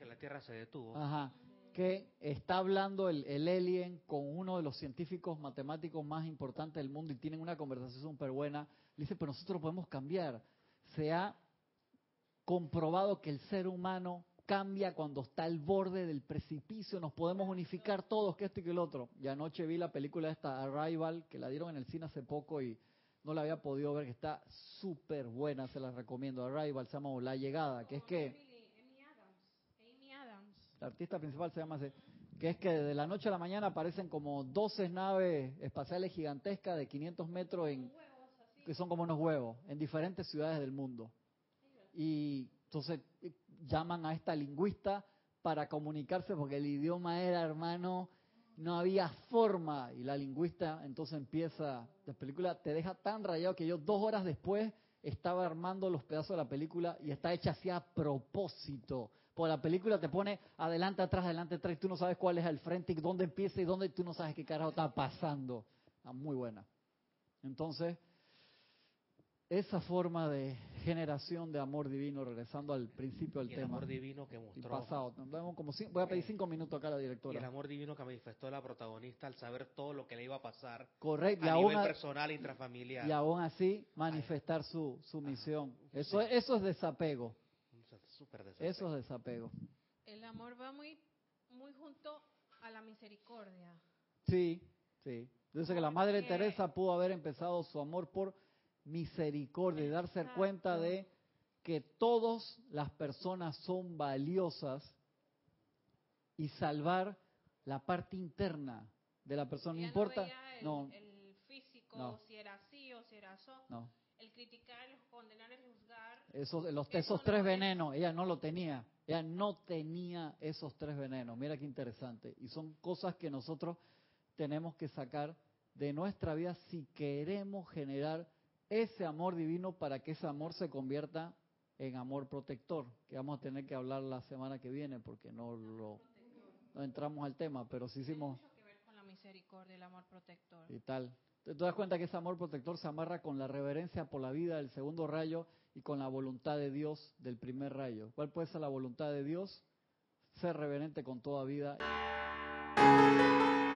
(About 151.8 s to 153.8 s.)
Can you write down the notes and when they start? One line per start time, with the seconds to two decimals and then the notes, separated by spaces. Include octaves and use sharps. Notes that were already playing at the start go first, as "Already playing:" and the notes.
Already playing: D2 D3
152.77 C#2 C#3 E3 G#4
152.98 A4
153.19 B4
153.40 A4